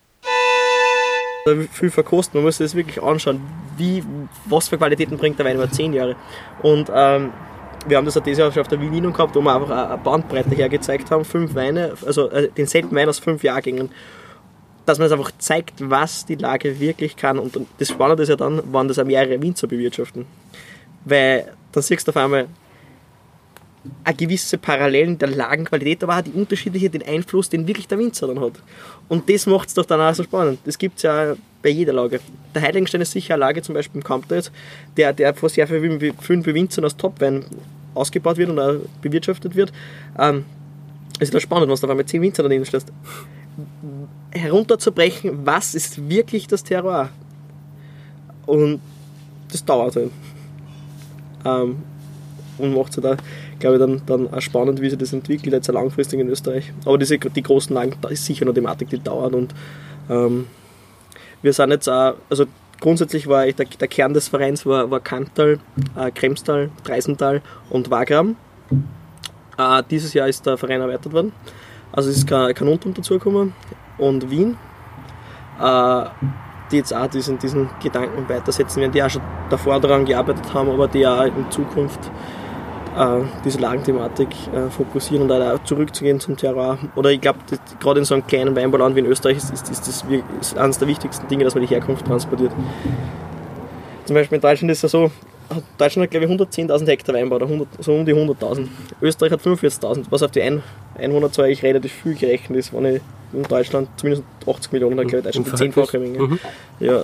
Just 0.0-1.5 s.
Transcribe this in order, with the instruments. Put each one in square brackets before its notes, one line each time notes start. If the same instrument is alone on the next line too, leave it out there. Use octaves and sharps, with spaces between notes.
[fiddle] B4 A5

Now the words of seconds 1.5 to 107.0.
auch viel verkosten. Man muss das wirklich anschauen, wie, was für Qualitäten bringt der Wein über zehn Jahre. Und ähm, wir haben das auch dieses Jahr auf der Wien gehabt, wo wir einfach eine Bandbreite hergezeigt haben. Fünf Weine, also äh, denselben Wein aus fünf Jahrgängen dass man es einfach zeigt, was die Lage wirklich kann. Und das Spannende ist ja dann, wann das auch mehrere Winzer bewirtschaften. Weil dann siehst du auf einmal eine gewisse Parallelen der Lagenqualität, aber auch die unterschiedliche, den Einfluss, den wirklich der Winzer dann hat. Und das macht es doch dann auch so spannend. Das gibt es ja bei jeder Lage. Der Heiligenstein ist sicher eine Lage, zum Beispiel im Kamptert, der, der von sehr vielen, vielen Winzern als Topwein ausgebaut wird und auch bewirtschaftet wird. Ähm, es ist doch spannend, was du auf einmal zehn Winzer daneben stellst herunterzubrechen, was ist wirklich das Terroir. Und das dauert halt. Ähm, und macht es halt glaube ich, dann, dann auch spannend, wie sich das entwickelt, jetzt langfristig in Österreich. Aber diese, die großen Lagen, da ist sicher eine Thematik, die dauert und ähm, wir sind jetzt auch, also grundsätzlich war der, der Kern des Vereins war, war Kantal, äh, Kremstal, Dreisental und Wagram. Äh, dieses Jahr ist der Verein erweitert worden. Also ist Unterm dazugekommen. Und Wien, äh, die jetzt auch diesen, diesen Gedanken weitersetzen werden, die auch schon davor daran gearbeitet haben, aber die auch in Zukunft äh, diese Lagenthematik äh, fokussieren und auch zurückzugehen zum Terroir. Oder ich glaube, gerade in so einem kleinen Weinbauland wie in Österreich ist, ist, ist das ist eines der wichtigsten Dinge, dass man die Herkunft transportiert. Zum Beispiel in Deutschland ist es ja so, Deutschland hat glaube ich 110.000 Hektar Weinbau, oder 100, so um die 100.000. Österreich hat 45.000, was auf die Ein Einwohnerzahl eigentlich relativ viel gerechnet ist, wenn ich in Deutschland zumindest 80 Millionen, dann glaube ich, Deutschland die zehnfache Menge. Mhm. Ja,